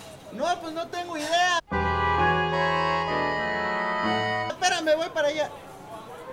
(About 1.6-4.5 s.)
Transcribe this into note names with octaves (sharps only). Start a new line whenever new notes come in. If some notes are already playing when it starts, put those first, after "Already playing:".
E1 G4 G#4 B4 C5 D6
E2 F#4 C#5 F#5 G#5
E4 C5 C#5 A#5 B5 C#6
B2 A3 D4 D#5 B5
F3 F#3 A3
A2 F#5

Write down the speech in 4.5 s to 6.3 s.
Espérame, voy para allá.